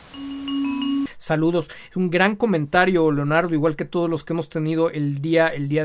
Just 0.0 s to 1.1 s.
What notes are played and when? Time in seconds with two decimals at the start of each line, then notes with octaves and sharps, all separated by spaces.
0.14 C#4
0.31 C#4
0.48 C#4
0.65 B3
0.82 C#4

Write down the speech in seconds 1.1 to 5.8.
Saludos. Un gran comentario, Leonardo, igual que todos los que hemos tenido el día, el día